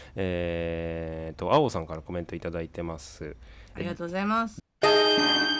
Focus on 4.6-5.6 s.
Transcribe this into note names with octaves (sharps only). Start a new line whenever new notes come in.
D#4 G#4 D#5 A5 G6
D4 D#4 F#4